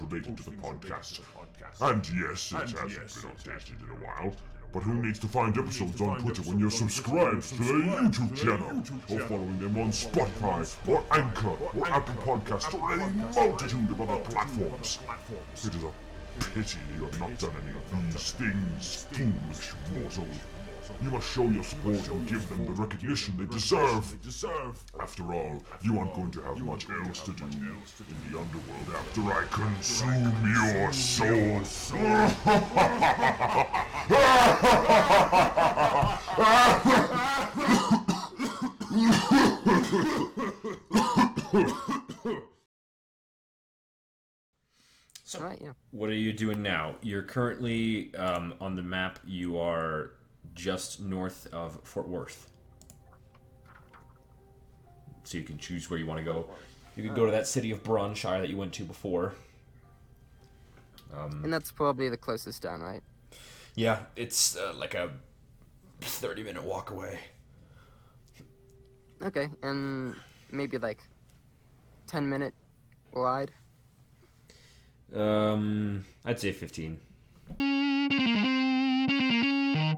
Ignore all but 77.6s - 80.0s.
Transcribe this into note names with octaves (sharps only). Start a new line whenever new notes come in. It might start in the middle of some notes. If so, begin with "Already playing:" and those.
Already playing: C#4
C#4
C4
A#3
G#3
C4
C#4
C4
A#3
C#4
D#3